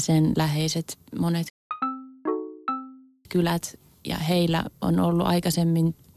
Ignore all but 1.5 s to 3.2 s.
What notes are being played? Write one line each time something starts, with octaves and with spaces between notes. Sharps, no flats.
D#6
C4 E6
D#4 F#4 A4
C4 E6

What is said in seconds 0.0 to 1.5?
sen läheiset monet